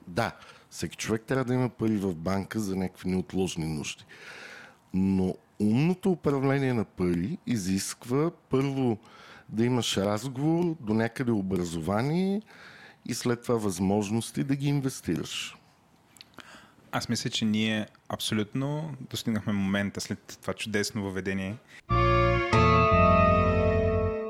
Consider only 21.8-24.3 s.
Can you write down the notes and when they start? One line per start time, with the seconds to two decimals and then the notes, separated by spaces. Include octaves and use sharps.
21.90 A#1 F4 C#5 D6
22.53 E2 A#2 A3 D#6
22.91 G1 F2 G3 B3 D#5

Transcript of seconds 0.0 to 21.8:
Да, всеки човек трябва да има пари в банка за някакви неотложни нужди. Но умното управление на пари изисква първо да имаш разговор, до някъде образование и след това възможности да ги инвестираш. Аз мисля, че ние абсолютно достигнахме момента след това чудесно въведение.